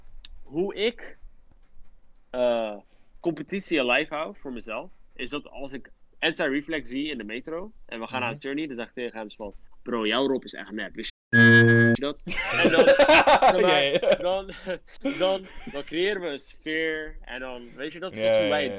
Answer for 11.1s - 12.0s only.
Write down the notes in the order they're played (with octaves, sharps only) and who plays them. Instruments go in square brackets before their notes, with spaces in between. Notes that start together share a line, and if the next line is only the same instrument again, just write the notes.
[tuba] A#2 [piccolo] G#6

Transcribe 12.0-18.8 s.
je dat? En dan, dan, dan, dan creëren we een sfeer en dan, weet je, dat is hoe wij het